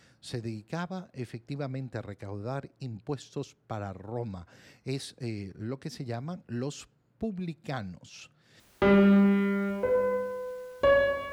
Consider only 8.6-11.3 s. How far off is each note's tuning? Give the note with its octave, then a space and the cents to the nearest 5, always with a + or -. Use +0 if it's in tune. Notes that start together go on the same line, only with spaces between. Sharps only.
G3 +25
B4 +35
C#5 +15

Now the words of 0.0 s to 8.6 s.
Se dedicaba efectivamente a recaudar impuestos para Roma. Es eh, lo que se llaman los publicanos.